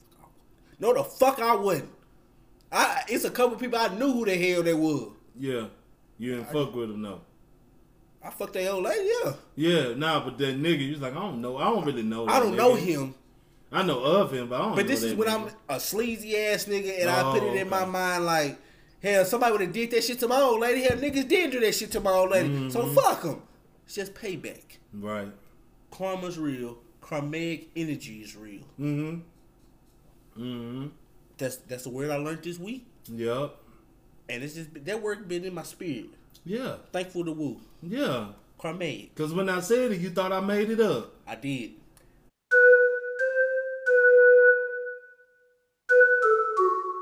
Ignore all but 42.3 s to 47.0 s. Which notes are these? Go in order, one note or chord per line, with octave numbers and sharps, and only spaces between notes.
B4
C5
B4
B4
A4
F#4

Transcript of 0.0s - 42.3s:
No, the fuck I wouldn't. I. It's a couple people I knew who the hell they were. Yeah, you didn't fuck with him no. I fucked that old lady. Yeah. Yeah, nah, but that nigga, you was like, I don't know, I don't really know. I don't know him. I know of him, but I don't. But this is when nigga. I'm a sleazy ass nigga, and I put Oh, it in my mind like, hell, somebody would have did that shit to my old lady. Hell, niggas did do that shit to my old lady. So Mm-hmm. fuck them. It's just payback. right. Karma's real. Karmic energy is real. Mm-hmm. Mm-hmm. That's that's the word I learned this week, Yep. And it's just that word been in my spirit. Yeah. Thankful to woo. Yeah. Karmic. Cause when I said it, you thought I made it up. I did.